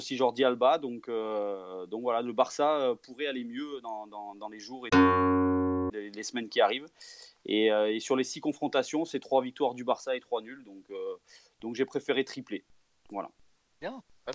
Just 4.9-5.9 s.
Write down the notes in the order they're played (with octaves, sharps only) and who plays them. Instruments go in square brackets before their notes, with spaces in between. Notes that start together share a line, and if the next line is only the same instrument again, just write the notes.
[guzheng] F#2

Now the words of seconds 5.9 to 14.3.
les, semaines qui arrivent. Et, sur les six confrontations, c'est trois victoires du Barça et trois nuls. Donc, donc j'ai préféré tripler. Voilà. Bien, très